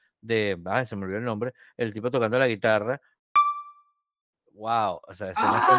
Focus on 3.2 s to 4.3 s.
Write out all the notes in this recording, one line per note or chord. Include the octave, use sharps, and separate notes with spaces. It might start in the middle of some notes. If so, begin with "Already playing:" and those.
D6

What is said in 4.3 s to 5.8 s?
wow, o sea, escena fue ¡Ah!